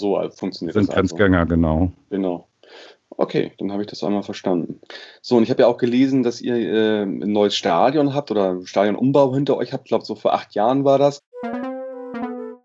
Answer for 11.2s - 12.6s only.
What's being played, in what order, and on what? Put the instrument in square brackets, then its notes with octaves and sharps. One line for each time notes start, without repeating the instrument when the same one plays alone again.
[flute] B4
[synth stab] A#3
[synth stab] B3 [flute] C#5
[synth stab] C4 [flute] C5
[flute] B4
[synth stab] A#3
[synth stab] B3 [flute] A4
[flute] A4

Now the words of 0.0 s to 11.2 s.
So funktioniert sind das. Sind Grenzgänger, also. genau. Genau. Okay, dann habe ich das einmal verstanden. So, und ich habe ja auch gelesen, dass ihr äh, ein neues Stadion habt oder Stadionumbau hinter euch habt. Ich glaube, so vor acht Jahren war das.